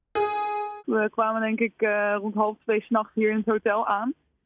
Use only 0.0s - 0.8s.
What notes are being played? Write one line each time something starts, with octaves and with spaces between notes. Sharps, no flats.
G#4